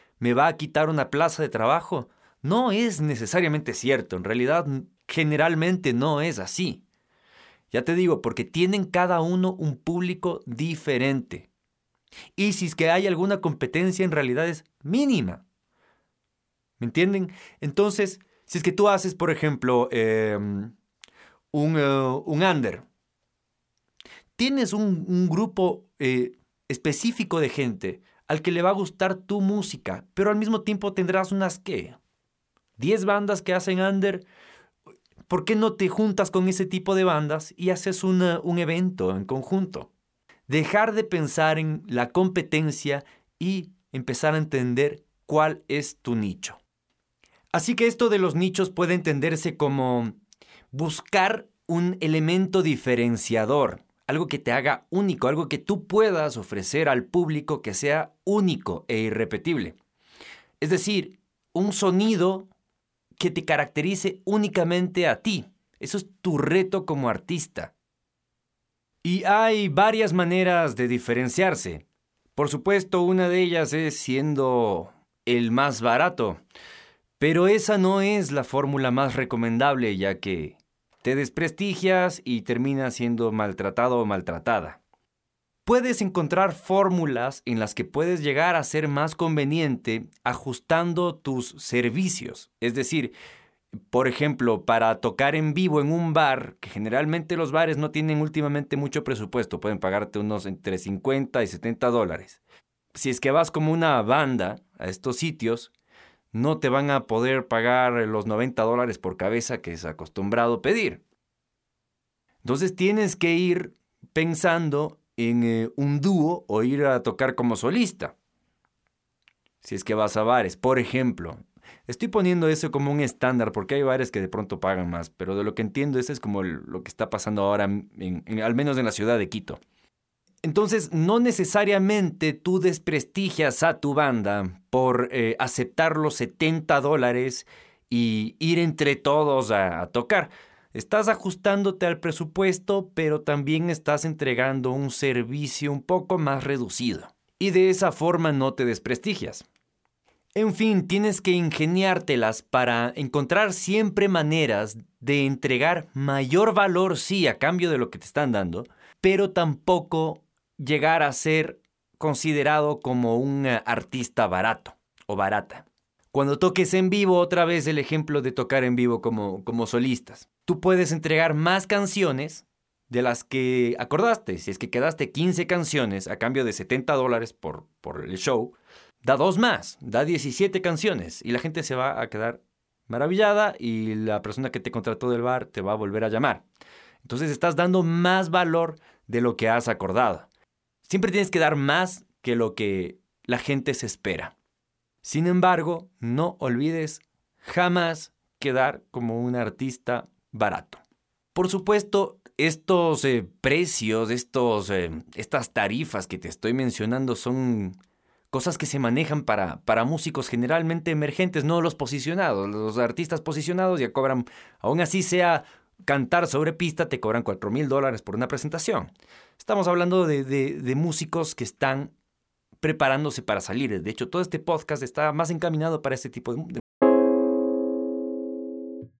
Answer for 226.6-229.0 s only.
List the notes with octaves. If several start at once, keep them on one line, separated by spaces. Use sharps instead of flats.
C4 E4 G#4 C5 C#5